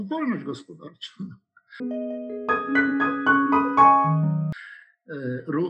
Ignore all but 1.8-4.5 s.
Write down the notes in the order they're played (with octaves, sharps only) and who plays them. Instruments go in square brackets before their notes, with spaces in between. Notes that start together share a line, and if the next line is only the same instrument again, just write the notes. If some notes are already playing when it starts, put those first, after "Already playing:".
Already playing: [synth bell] B3 G#4 B4
D#5
D#5
G#4
[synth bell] B4 [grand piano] D#6 G#6
[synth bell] C#4
[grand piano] F#6 B6
[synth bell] C#4
[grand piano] D#6 G#6
[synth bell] B4
[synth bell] C#4 [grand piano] C#6 F#6
[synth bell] C#4
[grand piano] B5 D#6
[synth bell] B4
[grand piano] G#5 C#6
[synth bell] D#5
D#3
F#3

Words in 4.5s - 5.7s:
E,